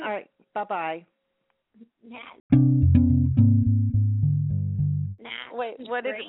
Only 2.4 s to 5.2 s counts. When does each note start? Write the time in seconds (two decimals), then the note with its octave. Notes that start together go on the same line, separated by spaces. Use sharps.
2.52 C3 C4 D4
2.82 F2
2.95 B3 C#4
3.10 C3
3.37 G#2 A#3 C4
3.66 G#2
3.94 G#2
4.23 D3
4.50 G2
4.79 D3